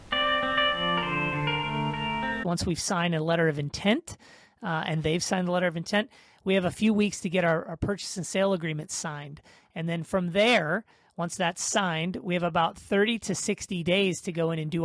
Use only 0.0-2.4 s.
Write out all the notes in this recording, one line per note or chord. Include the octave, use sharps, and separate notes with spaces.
C4 D5
C4
D5
F3
A#4
D3 C5
D3
A#4
A3
A3 A#4
C4